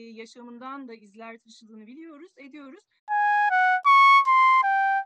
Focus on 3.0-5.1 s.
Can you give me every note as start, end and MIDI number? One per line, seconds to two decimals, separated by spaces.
3.10 3.47 80
3.50 3.76 78
3.86 4.20 85
4.27 4.59 84
4.63 4.99 79